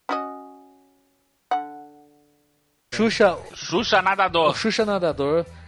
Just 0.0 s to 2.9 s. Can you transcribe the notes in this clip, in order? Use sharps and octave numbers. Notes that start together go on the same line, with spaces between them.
C#4 F#4 D#5
D3 F#5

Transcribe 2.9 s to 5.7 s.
Xuxa, Xuxa o nadador. Xuxa Nadador,